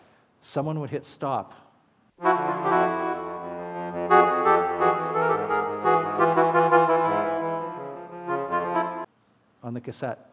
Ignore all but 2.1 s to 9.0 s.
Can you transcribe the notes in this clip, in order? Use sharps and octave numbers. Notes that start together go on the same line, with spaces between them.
F3
E4 F#4
D3
F4
F3
G4
F2 E4 F#4
F2
F2
F2
F2
F3
F2
F2
F2 F#4 G#4
F2
F2 G4 A4
F2
E3 F#4 G#4
E3
E3 A4
A#4
G4 A4
G#2
G#2 G#4 A#4
G#2
E3 F#4 G#4
G#2
E3 F4 G4
E3 E4 F#4
E3 F4
E3 F4
E3 E4
G#2 E4
E3
E3
F3
C#3
F3
F3
C#3 F4
F2
F4
F3
E4